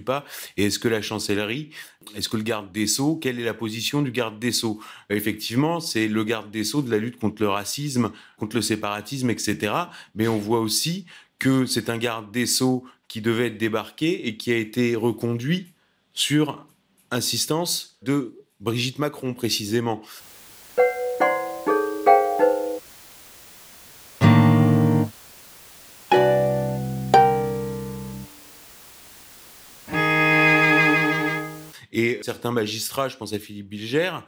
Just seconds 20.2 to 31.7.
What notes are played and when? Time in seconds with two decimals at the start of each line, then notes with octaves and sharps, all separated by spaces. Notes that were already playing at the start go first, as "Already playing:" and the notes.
20.78 B4 C#5 F#5
21.20 E4 C5 D5 F#5 C6
21.67 D#4 G#4 A4 C#5
22.06 G#4 A#4 C5 C#5 F5 G5
22.39 D#4 B4 C5
24.21 A2 D3 D#3 A#3
26.12 C2 D4 F#4 B4 D5 G#5
27.14 D3 A#4 G5
29.90 D#3 G#4